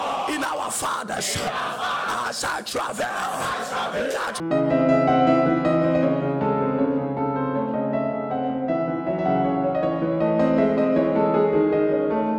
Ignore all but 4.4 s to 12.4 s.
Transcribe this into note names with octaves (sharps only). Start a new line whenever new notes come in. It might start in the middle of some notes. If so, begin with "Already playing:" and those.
Already playing: E3
C#3 D#5
C4 E5
C#3 E5
C4 F#5
E3 E5
E3
E3 D#5
C4
D#5
C#3 C#5
C#3
G#3 A4
C4
C#3 C#5
C#3
C#3 A4
C4 C5
A3 C#5
C#3 D#5
C#4 E5
C#3
C4 F#5
C4
E3 E5
E3
F#3 E5
E5
C#3 F#5
C#3 C#5
C#4
D#5
E3 C#5
E3
A3 D#5
C4 D#5
G#3 E5
C4 D#5
E3 C#5
G#3 A4
G#3 G#4
D#3 G#4
D#3 D#5
C#4
A3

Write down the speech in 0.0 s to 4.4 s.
in our fathers as I travel. Let